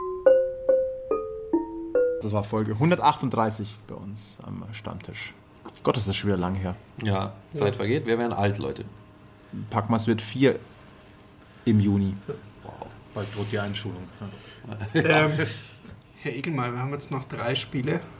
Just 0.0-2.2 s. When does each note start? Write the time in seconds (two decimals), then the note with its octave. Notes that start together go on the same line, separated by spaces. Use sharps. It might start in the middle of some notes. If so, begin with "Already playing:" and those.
Already playing: F#4
0.26 C5
0.69 C5
1.11 A4
1.53 E4
1.95 B4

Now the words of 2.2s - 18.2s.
Das war Folge 138 bei uns am Stammtisch. Gott, das ist schon wieder lang her. Ja, Zeit vergeht. Wir werden alt, Leute. Packmas wird vier im Juni. Bald droht die Einschulung. Ja. Ähm, Herr Egelmeier, wir haben jetzt noch drei Spiele.